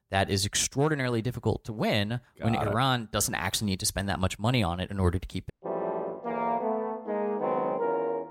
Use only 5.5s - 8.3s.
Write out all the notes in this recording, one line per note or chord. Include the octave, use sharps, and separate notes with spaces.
A#1 F#2 E3 F3 G3 A3
B1 E2 E3 A#3
A3 B3
G#3 A#3 D#4
C#2 D#3 F#3 G#3 B3 C4
E2 C#4 F4 A#4